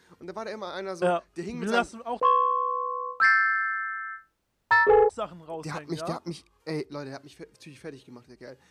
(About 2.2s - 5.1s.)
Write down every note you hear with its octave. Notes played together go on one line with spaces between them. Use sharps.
B4 C6 C#6
E6 G6 A6 C7
A#5 E6 A6
G#4 A4 B4 G#5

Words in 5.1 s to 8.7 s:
Sachen der raushängen, hat mich, ja? der hat mich, ey, Leute, der hat mich natürlich fertig gemacht, der Kerl.